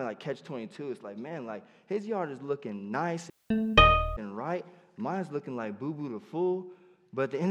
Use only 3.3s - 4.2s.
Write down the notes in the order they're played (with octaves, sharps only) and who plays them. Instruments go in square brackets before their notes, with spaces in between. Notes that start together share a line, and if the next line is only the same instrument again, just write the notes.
[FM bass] A3
[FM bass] D#1 [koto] D#5